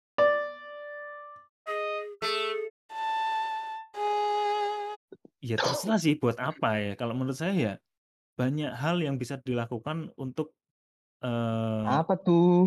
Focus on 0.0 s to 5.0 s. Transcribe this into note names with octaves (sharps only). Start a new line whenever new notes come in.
D5
G#4 D#5
A3 G#4 E6
A5
G#4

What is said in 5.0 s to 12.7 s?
ya terserah sih buat apa ya. Kalau menurut saya ya banyak hal yang bisa dilakukan untuk eh apa tuh?